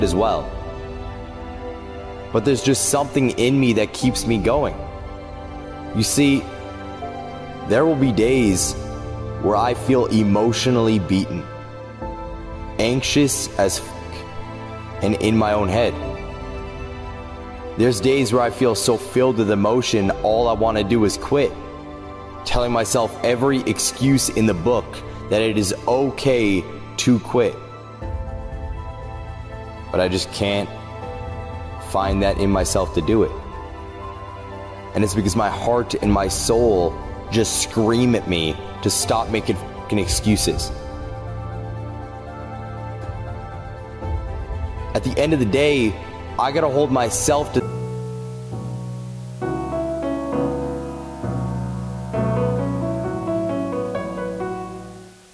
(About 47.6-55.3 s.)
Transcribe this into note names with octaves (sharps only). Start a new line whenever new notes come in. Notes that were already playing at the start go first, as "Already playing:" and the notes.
B1 B2 F#3 A4
B1 B2 F#3
C#2 C#3 E3 F#4
E4
C#4
C#2 C#3 E3 B3
C#2 B2 F#3
C#2 B2 F#3 A3
B3
C#4
E4
A1 A2 F#3 F#4
E4
C#4
B3
A1 A2 F#3 C#5
B4
F#4